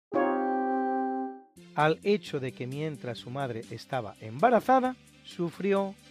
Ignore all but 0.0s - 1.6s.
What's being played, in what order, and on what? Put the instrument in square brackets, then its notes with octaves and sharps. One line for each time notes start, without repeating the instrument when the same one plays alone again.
[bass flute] C4 [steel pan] D#4 F4 C#5 [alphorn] G4